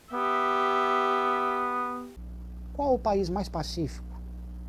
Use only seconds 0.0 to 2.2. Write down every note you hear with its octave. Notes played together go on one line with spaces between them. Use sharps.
B3 G4 E5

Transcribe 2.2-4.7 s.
Qual o país mais pacífico?